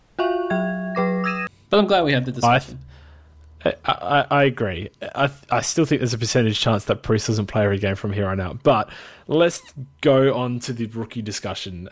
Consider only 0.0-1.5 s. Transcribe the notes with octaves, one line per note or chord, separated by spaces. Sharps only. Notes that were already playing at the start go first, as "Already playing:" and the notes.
F4 F#4 E5 F5 C#6
F#3 E5 G#6
F#3 B4 D6 A#6
D#6 E6 G#6 A#6 D#7 E7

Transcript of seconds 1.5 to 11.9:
But I'm glad we had the I, discussion. I, I, I agree. I, I still think there's a percentage chance that Bruce doesn't play every game from here on out. But let's go on to the rookie discussion.